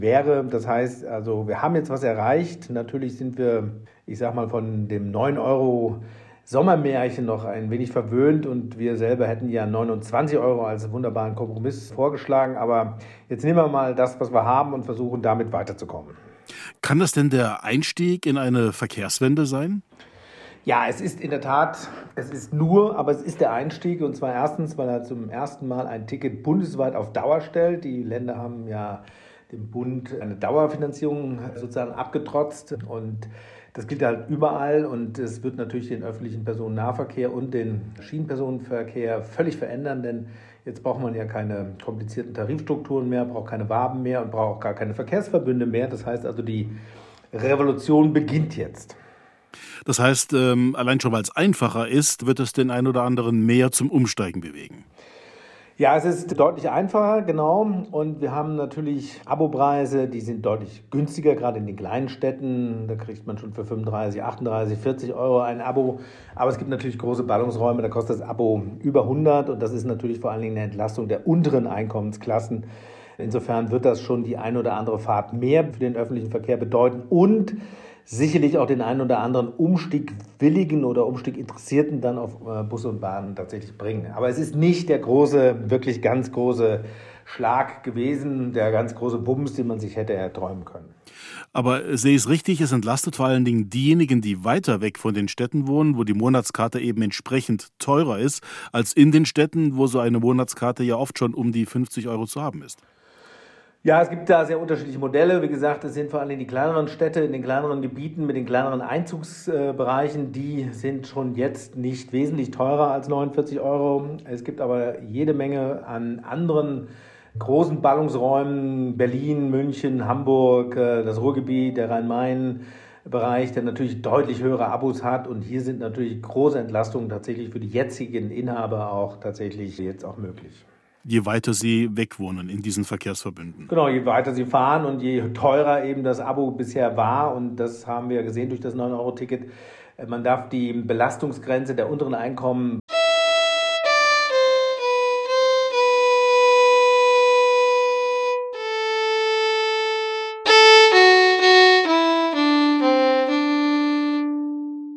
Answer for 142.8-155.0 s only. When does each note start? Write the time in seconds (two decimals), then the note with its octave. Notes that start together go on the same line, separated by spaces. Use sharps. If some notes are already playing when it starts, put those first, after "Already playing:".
142.91 E5
143.85 D5
144.32 C5
144.80 B4
145.27 C5
145.74 B4
148.57 A4
150.46 A4
150.93 F#4
151.41 F#4
151.87 E4
152.35 D4
152.82 C4
153.30 D4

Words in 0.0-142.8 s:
wäre. Das heißt, also wir haben jetzt was erreicht. Natürlich sind wir, ich sag mal, von dem 9 Euro Sommermärchen noch ein wenig verwöhnt und wir selber hätten ja 29 Euro als wunderbaren Kompromiss vorgeschlagen. Aber jetzt nehmen wir mal das, was wir haben und versuchen damit weiterzukommen. Kann das denn der Einstieg in eine Verkehrswende sein? Ja, es ist in der Tat, es ist nur, aber es ist der Einstieg und zwar erstens, weil er zum ersten Mal ein Ticket bundesweit auf Dauer stellt. Die Länder haben ja dem Bund eine Dauerfinanzierung sozusagen abgetrotzt und das gilt halt überall und es wird natürlich den öffentlichen Personennahverkehr und den Schienenpersonenverkehr völlig verändern, denn jetzt braucht man ja keine komplizierten Tarifstrukturen mehr, braucht keine Waben mehr und braucht auch gar keine Verkehrsverbünde mehr. Das heißt also, die Revolution beginnt jetzt. Das heißt, ähm, allein schon weil es einfacher ist, wird es den einen oder anderen mehr zum Umsteigen bewegen. Ja, es ist deutlich einfacher, genau. Und wir haben natürlich Abopreise, die sind deutlich günstiger, gerade in den kleinen Städten. Da kriegt man schon für 35, 38, 40 Euro ein Abo. Aber es gibt natürlich große Ballungsräume, da kostet das Abo über 100. Und das ist natürlich vor allen Dingen eine Entlastung der unteren Einkommensklassen. Insofern wird das schon die ein oder andere Fahrt mehr für den öffentlichen Verkehr bedeuten. Und sicherlich auch den einen oder anderen Umstiegwilligen oder Umstieginteressierten dann auf äh, Busse und Bahnen tatsächlich bringen. Aber es ist nicht der große, wirklich ganz große Schlag gewesen, der ganz große Bums, den man sich hätte erträumen können. Aber sehe ich es richtig, es entlastet vor allen Dingen diejenigen, die weiter weg von den Städten wohnen, wo die Monatskarte eben entsprechend teurer ist, als in den Städten, wo so eine Monatskarte ja oft schon um die 50 Euro zu haben ist. Ja, es gibt da sehr unterschiedliche Modelle. Wie gesagt, es sind vor allem die kleineren Städte in den kleineren Gebieten mit den kleineren Einzugsbereichen, die sind schon jetzt nicht wesentlich teurer als 49 Euro. Es gibt aber jede Menge an anderen großen Ballungsräumen, Berlin, München, Hamburg, äh, das Ruhrgebiet, der Rhein-Main, Bereich, der natürlich deutlich höhere Abos hat. Und hier sind natürlich große Entlastungen tatsächlich für die jetzigen Inhaber auch tatsächlich jetzt auch möglich je weiter sie wegwohnen in diesen Verkehrsverbünden. Genau, je weiter sie fahren und je teurer eben das Abo bisher war, und das haben wir gesehen durch das 9-Euro-Ticket, äh, man darf die Belastungsgrenze der unteren Einkommen,